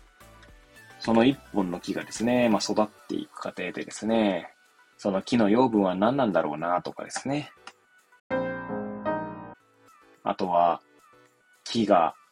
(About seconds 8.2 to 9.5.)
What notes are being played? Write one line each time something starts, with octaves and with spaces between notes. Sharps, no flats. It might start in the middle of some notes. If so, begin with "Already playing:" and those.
A#1 C4 C5
G#2 G#3 C4
A#1 D#4 D#5